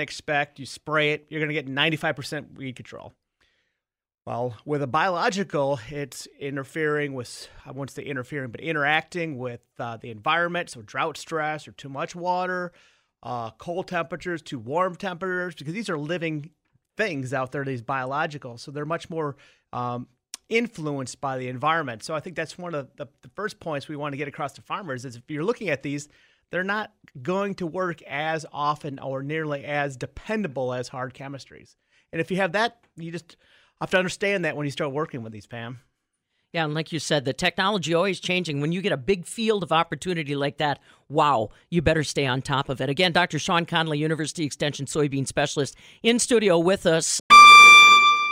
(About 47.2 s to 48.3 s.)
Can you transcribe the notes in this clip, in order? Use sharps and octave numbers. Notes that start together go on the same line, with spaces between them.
D6